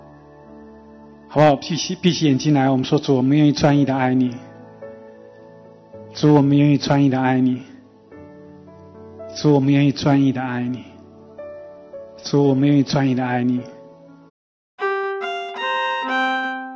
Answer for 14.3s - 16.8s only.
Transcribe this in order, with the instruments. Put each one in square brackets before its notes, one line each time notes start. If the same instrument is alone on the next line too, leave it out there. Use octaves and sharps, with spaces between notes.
[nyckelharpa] G4
F5
C5 A#5
C4 G5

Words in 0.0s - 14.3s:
好不好？闭起闭起眼睛来，我们说主，我们愿意专一的爱你。主，我们愿意专一的爱你。主，我们愿意专一的爱你。主，我们愿意专一的爱你。